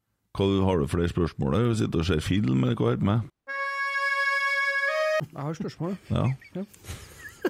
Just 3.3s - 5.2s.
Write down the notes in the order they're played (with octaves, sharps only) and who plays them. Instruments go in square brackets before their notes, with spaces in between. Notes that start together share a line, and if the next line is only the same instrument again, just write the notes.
[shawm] C#5
D#5